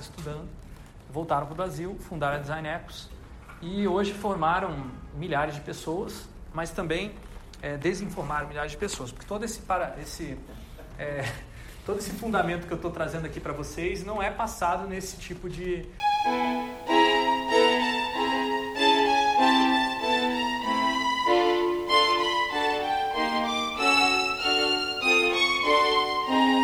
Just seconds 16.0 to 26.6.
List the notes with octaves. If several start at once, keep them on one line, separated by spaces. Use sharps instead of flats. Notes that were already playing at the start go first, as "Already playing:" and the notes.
Already playing: G#5
B3 E4 A4
C4 E4 G#4 A#5
B3 E4 A4 A#5
A5
C4 E4 G#4 A#5
C#4 E4 G#4 A5
G#5
C4 E4 G4 A5
A5
B3 E4 A4 A5
A#5
A3 C4 E4 B5
D4 F4 A4
D4 F4 A4 C6
B5
D4 F#4 A4 A5
G5
A#3 D#4 G4 C6
D6
C#4 F#4 A4 E6
D4 F#4 A4 F6
C4 F4 A4 D#6
C#6
D4 F#4 A4 C6
C4 D#4 G#4 A#5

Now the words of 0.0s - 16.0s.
estudando. Voltaram para o Brasil, fundaram a Design Ecos e hoje formaram milhares de pessoas, mas também é, desinformaram milhares de pessoas, porque todo esse, para, esse, é, todo esse fundamento que eu estou trazendo aqui para vocês não é passado nesse tipo de